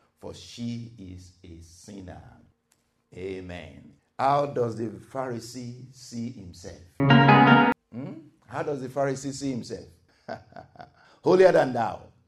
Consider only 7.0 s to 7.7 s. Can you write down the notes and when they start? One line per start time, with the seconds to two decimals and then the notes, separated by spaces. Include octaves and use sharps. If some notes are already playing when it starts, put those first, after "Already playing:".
Already playing: C#3
7.10 A#3 A#4
7.28 G#3 B3 G#4
7.47 A#3 A#4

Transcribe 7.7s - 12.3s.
Hmm? How does the Pharisee see himself? Holier than thou.